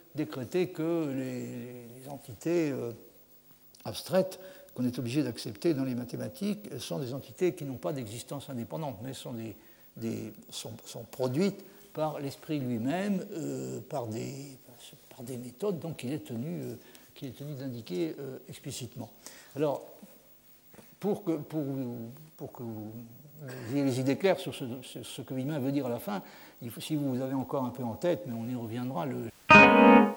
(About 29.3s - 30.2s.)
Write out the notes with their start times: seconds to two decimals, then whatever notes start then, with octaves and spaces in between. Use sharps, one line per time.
29.51 D#4
29.55 G#3
29.59 C#4
29.63 B3
29.67 A#3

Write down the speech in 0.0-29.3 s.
décréter que les, entités euh, abstraites qu'on est obligé d'accepter dans les mathématiques sont des entités qui n'ont pas d'existence indépendante, mais sont, des, sont produites par l'esprit lui-même, euh, par, des, par des méthodes donc qu'il est tenu, euh, tenu d'indiquer euh, explicitement. Alors, pour que, pour, pour que vous ayez les idées claires sur ce, que Villemin veut dire à la fin, il faut, si vous avez encore un peu en tête, mais on y reviendra, le